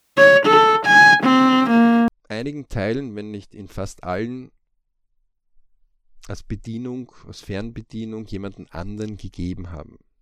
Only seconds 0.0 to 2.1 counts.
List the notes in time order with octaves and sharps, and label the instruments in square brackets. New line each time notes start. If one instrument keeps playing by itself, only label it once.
[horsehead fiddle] C#5
A4
G#5
C4
A#3